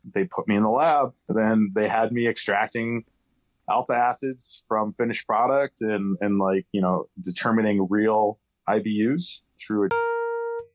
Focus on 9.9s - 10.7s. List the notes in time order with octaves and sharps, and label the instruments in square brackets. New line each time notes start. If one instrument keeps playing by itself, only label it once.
[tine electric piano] A#4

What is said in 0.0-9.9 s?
They put me in the lab. Then they had me extracting alpha acids from finished product and, and like, you know, determining real IBUs through a